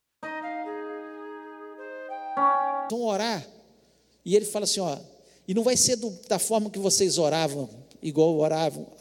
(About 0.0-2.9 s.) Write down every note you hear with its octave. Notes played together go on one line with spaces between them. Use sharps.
D#4 D#5
F5
G#4
C5
G5
C#4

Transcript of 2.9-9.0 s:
vão orar, e ele fala assim: ó, e não vai ser do, da forma que vocês oravam, igual oravam,